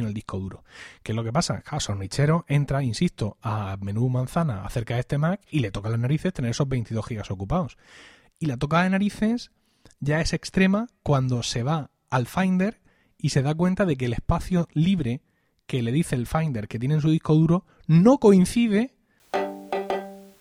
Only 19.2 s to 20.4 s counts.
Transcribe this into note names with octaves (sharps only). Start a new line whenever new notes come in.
D3 G3
G3
G3